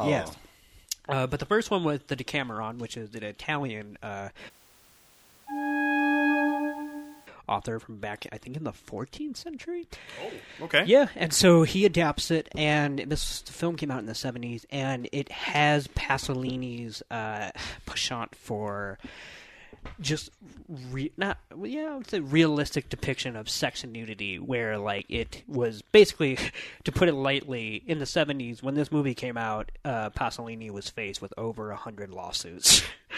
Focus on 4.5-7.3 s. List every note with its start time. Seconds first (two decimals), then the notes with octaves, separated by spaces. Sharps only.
5.49 D4 G#5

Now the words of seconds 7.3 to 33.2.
author from back, I think, in the 14th century. Oh, okay. Yeah, and so he adapts it, and this the film came out in the '70s, and it has Pasolini's uh, penchant for just re- not yeah, it's a realistic depiction of sex and nudity, where like it was basically, to put it lightly, in the '70s when this movie came out, uh, Pasolini was faced with over a hundred lawsuits.